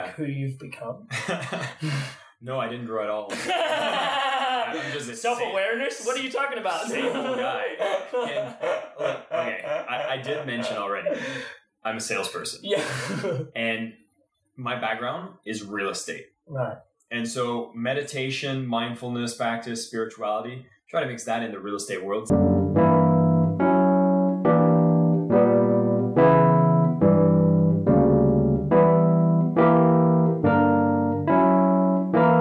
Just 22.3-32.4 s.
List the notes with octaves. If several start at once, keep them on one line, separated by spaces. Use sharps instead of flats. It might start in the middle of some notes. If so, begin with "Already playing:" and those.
Already playing: F#2 D3 G3 A#3
G2 E3 A#3 E4
F#3 C#4 E4
E3 A#3 D4 G4
A#2 G3 B3
C#3 E3 B3 E4
G2 E3 G3
D2 C#3 G3 A#3
E3 G3 B3 E4
E3 A#3 E4 G4 A#4
G2 D3 A#3 D4 A#4
F#3 C#4 E4
E3 A#3 E4 A#4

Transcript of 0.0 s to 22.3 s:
like who you've become? no, I didn't grow at all. I'm just Self awareness? What are you talking about? Same guy. And, okay, I, I did mention already, I'm a salesperson. yeah. And my background is real estate. right. And so meditation, mindfulness practice, spirituality, try to mix that in the real estate world.